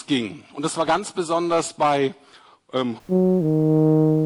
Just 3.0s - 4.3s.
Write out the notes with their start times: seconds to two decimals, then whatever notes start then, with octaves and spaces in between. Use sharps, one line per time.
3.10 F#3
3.42 D#3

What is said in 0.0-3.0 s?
ging. Und das war ganz besonders bei ähm,